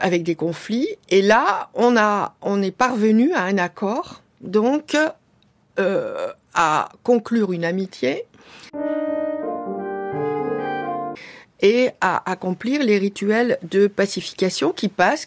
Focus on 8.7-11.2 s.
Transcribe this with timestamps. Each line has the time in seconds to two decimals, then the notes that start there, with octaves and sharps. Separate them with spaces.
8.73 D4 D#4
9.08 D4
9.42 A#3 F4
9.66 G3
9.77 G4
10.12 D3 G#4
10.35 C4 G#4
10.47 A#3
10.59 G4
10.82 F4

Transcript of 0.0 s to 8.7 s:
avec des conflits. Et là, on a, on est parvenu à un accord, donc euh, à conclure une amitié